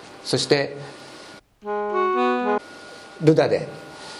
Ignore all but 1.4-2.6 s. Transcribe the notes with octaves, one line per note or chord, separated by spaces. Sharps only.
G#3
F#4
B3
G#3